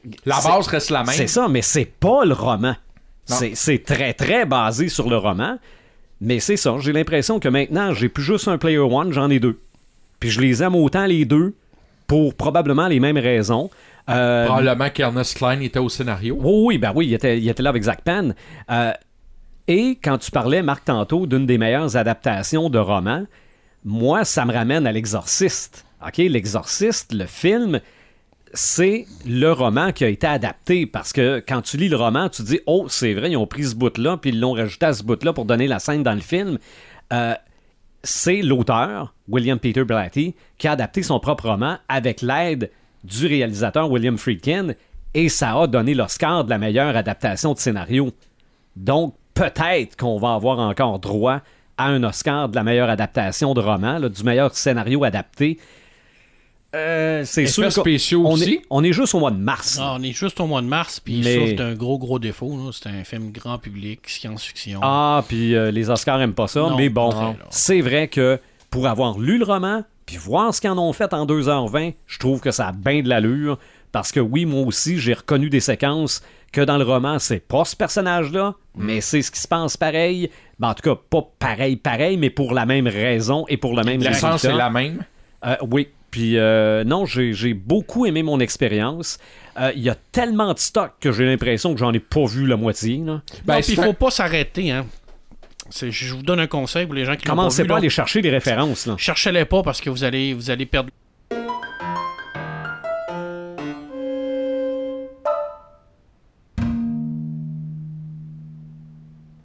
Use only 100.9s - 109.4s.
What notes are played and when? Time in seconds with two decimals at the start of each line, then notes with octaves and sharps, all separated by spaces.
101.31 A#3
101.48 B5
101.63 G6
101.80 F2
101.96 C6
102.18 G6
102.35 D#1
102.65 F6
102.84 E5
103.08 F3
103.58 D3
103.90 C#4 C5
105.25 D5 E5 A5 B5 D#6 E6
106.58 D#3 A#3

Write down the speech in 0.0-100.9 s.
La c'est- base reste la même. C'est ça, mais c'est pas le roman. C'est très, très basé sur le roman. Mais c'est ça, j'ai l'impression que maintenant, j'ai plus juste un Player One, j'en ai deux. Puis je les aime autant les deux pour probablement les mêmes raisons. Euh, Probablement qu'Ernest Klein était au scénario. oui, oui, ben oui, il était, il était là avec Zach Penn. Euh, et quand tu parlais, Marc, tantôt, d'une des meilleures adaptations de romans, moi, ça me ramène à L'Exorciste. OK, L'Exorciste, le film, c'est le roman qui a été adapté parce que quand tu lis le roman, tu dis Oh, c'est vrai, ils ont pris ce bout-là, puis ils l'ont rajouté à ce bout-là pour donner la scène dans le film. Euh, c'est l'auteur, William Peter Blatty, qui a adapté son propre roman avec l'aide du réalisateur William Friedkin, et ça a donné l'Oscar de la meilleure adaptation de scénario. Donc, peut-être qu'on va avoir encore droit à un Oscar de la meilleure adaptation de roman, là, du meilleur scénario adapté. Euh, c'est sûr spéciaux on aussi. Est, on est juste au mois de mars. Ah, on est juste au mois de mars, puis Mais- ça, c'est un gros, gros défaut. C'est un film grand public, science-fiction. Ah, puis euh, les Oscars aiment pas ça, Non, mais bon, c'est vrai que pour avoir lu le roman, puis voir ce qu'ils en ont fait en 2h20, je trouve que ça a bien de l'allure. Parce que oui, moi aussi, j'ai reconnu des séquences que dans le roman, c'est pas ce personnage-là, mais c'est ce qui se passe pareil. Ben, en tout cas, pas pareil, pareil, mais pour la même raison et pour le même L'essence résultat. est la même? Euh, oui. Puis euh, non, j'ai beaucoup aimé mon expérience. Euh, Il y a tellement de stock que j'ai l'impression que j'en ai pas vu la moitié. Là. Ben, non, puis il faut un- pas s'arrêter, hein. Je vous donne un conseil pour les gens qui pas Commencez vu, pas à aller chercher les références. là. Cherchez-les pas parce que vous allez, vous allez perdre